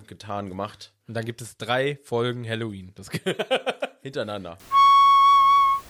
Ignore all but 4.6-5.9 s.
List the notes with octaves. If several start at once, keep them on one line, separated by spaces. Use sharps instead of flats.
C#6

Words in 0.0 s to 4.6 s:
getan, gemacht. Und dann gibt es drei Folgen Halloween. Das Hintereinander.